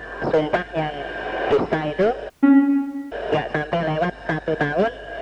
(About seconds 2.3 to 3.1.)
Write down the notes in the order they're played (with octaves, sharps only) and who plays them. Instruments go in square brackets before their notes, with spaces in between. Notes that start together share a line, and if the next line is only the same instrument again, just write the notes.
[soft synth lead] C#4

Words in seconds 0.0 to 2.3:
sumpah yang dusta itu